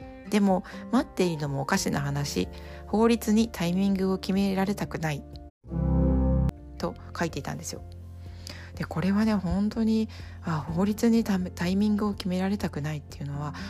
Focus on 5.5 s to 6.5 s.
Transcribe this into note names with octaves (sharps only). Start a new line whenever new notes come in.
C2 C3 E3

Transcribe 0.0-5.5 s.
でも待っているのもおかしな話。法律にタイミングを決められたくない。